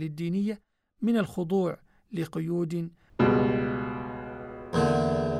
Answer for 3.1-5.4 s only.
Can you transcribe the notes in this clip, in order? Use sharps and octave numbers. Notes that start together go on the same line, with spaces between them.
C#2 B2 G3
E2 A#2 D3